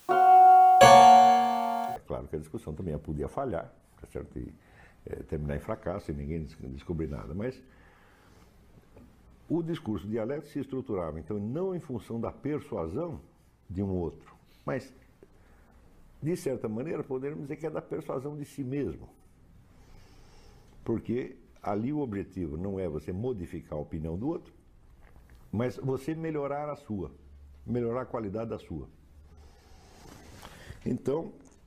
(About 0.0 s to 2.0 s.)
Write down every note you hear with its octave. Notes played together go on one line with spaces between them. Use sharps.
F#4 F5 C6
A#3 C#5 F5 F#5 A5